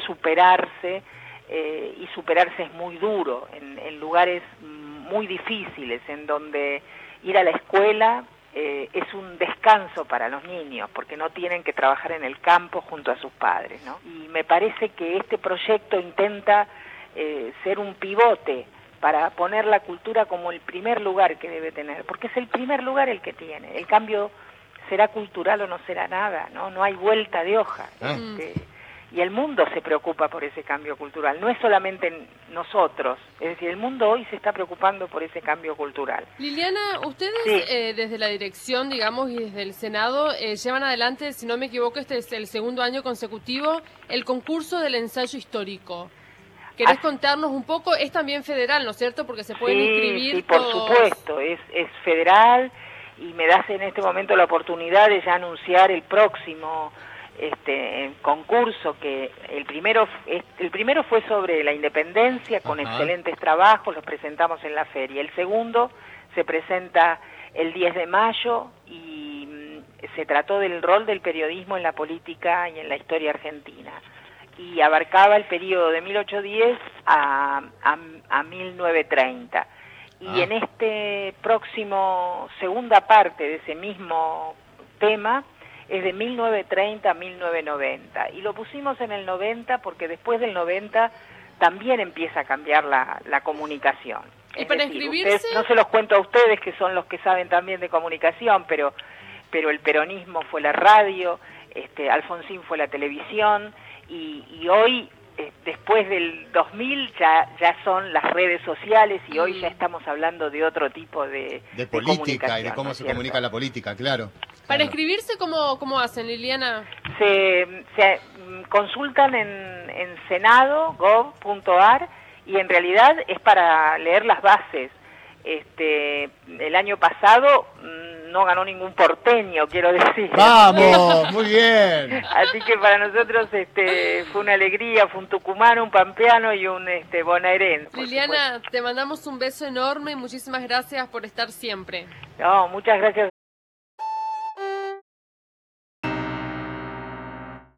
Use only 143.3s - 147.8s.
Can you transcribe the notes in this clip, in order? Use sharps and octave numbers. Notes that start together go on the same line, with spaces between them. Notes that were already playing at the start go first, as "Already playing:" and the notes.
A5
G4
B1 C3 D#4 E7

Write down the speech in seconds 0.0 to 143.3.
superarse, eh, y superarse es muy duro en, lugares muy difíciles, en donde ir a la escuela eh, es un descanso para los niños, porque no tienen que trabajar en el campo junto a sus padres. ¿no? Y me parece que este proyecto intenta eh, ser un pivote para poner la cultura como el primer lugar que debe tener, porque es el primer lugar el que tiene. El cambio será cultural o no será nada, no, no hay vuelta de hoja. Ah. Este, y el mundo se preocupa por ese cambio cultural, no es solamente nosotros, es decir, el mundo hoy se está preocupando por ese cambio cultural. Liliana, ustedes eh, desde la dirección, digamos, y desde el Senado eh, llevan adelante, si no me equivoco, este es el segundo año consecutivo, el concurso del ensayo histórico. ¿Querés contarnos un poco? Es también federal, ¿no es cierto? Porque se pueden inscribir. Sí, por supuesto, es, es federal y me das en este momento la oportunidad de ya anunciar el próximo este concurso que el primero el primero fue sobre la independencia con excelentes trabajos los presentamos en la feria. El segundo se presenta el 10 de mayo y mm, se trató del rol del periodismo en la política y en la historia argentina. Y abarcaba el periodo de 1810 a, a, a 1930 y ah. en este próximo segunda parte de ese mismo tema es de 1930 a 1990. Y lo pusimos en el 90 porque después del 90 también empieza a cambiar la, la comunicación. ¿Y para inscribirse? no se los cuento a ustedes que son los que saben también de comunicación, pero, pero el peronismo fue la radio, este, Alfonsín fue la televisión y, y hoy eh, después del 2000 ya, ya son las redes sociales y hoy ya mm. estamos hablando de otro tipo de, de política y de cómo se comunica la política, claro. Para escribirse, ¿cómo, ¿cómo hacen, Liliana? Se, se mm, consultan en, en senado.gov.ar y en realidad es para leer las bases. Este, el año pasado mm, no ganó ningún porteño, quiero decir. ¡Vamos! Muy bien. Así que para nosotros este, fue una alegría, fue un tucumano, un pampeano y un este, bonaerense. Liliana, te mandamos un beso enorme y muchísimas gracias por estar siempre. No, muchas gracias